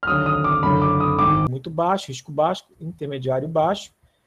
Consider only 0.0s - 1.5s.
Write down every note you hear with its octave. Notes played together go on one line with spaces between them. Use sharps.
F6
D#2 D3 F#3 D#6
D#6
D6
F#1 F#2 D3 F#3 B5
D6
D#6
G#1 G#2 D#3 D6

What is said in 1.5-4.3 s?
muito baixo, risco baixo, intermediário baixo,